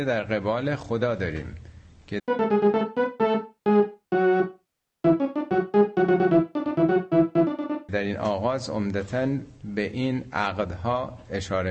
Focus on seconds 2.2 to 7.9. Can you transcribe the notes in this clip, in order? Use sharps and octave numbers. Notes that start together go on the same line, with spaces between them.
B3 B4
A3 A4
G#3 G#4
G#3 G#4
A3 A4
B3 B4
A3 A4
G#3 G#4
F#3 F#4
E3 E4
C#4
D4
F#3 F#4
G#3 G#4
F#3 F#4
F#3 F#4
F#3 F#4
E3 E4
D4
D4
E3 E4
F#3 F#4
E3 E4
E3 E4
D4
D4
D4